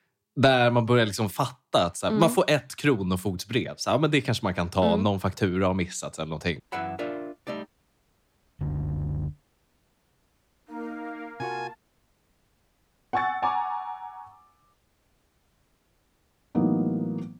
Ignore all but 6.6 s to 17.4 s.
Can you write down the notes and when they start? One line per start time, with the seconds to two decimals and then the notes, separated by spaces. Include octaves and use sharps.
6.72 F#2 E3 E5 F#5 B5
6.99 D4 F4 A#4 E5
7.47 G3 A3 D#4 D5
8.61 F#1 C#2 D3
10.68 A#3 D#4 A#4 F5
11.40 C3 F4 F#4 A#4 G#5 A5
13.13 F#5 G#5 C#6 E6 A6 C#7
13.42 F#5 G#5 A#5 C#6 D6
16.55 A2 E3 F#3 A#3 B3 D#4